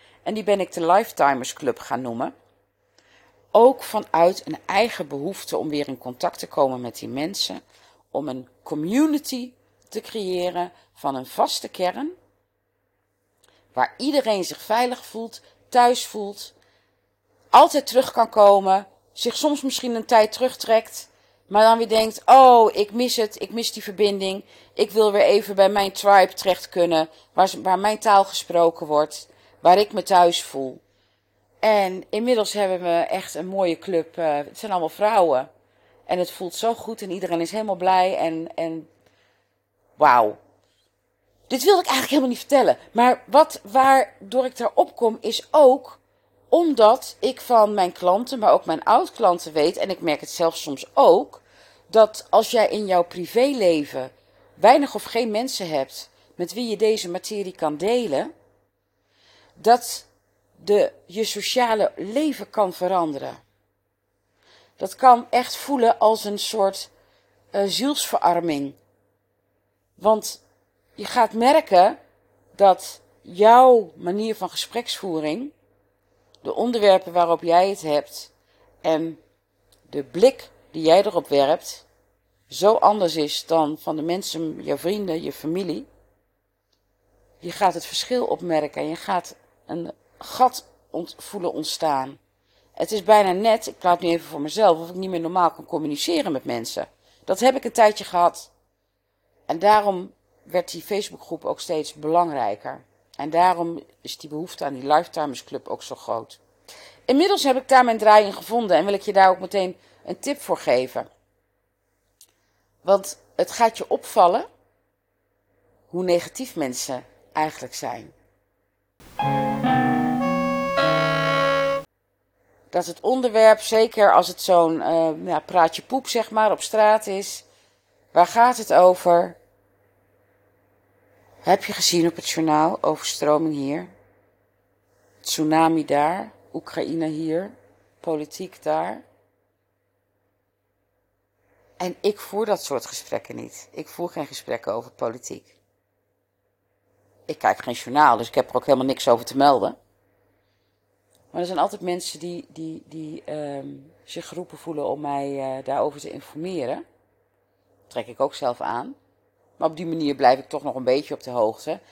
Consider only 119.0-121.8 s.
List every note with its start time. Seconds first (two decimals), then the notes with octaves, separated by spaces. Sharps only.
119.19 C#3 A3 C5 G#5
119.64 C3 D#3 B3 G5
120.20 F3 C#5
120.77 D#3 C#4 E5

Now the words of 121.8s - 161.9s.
dat het onderwerp, zeker als het zo'n uh, ja, praatje poep zeg maar op straat is, waar gaat het over? Heb je gezien op het journaal overstroming hier? Tsunami daar, Oekraïne hier, politiek daar. En ik voer dat soort gesprekken niet. Ik voer geen gesprekken over politiek. Ik kijk geen journaal, dus ik heb er ook helemaal niks over te melden. Maar er zijn altijd mensen die, die, die ehm, zich geroepen voelen om mij uh, daarover te informeren. Trek ik ook zelf aan. Maar op die manier blijf ik toch nog een beetje op de hoogte.